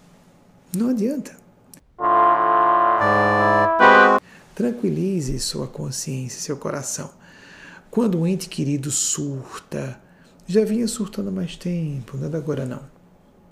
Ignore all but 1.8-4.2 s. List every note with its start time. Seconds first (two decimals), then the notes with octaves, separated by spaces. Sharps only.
2.01 A2 D3 F4
2.36 F4
3.00 G#2 D5
3.39 E4
3.80 G#3 B3 C4 F#4 G4 B4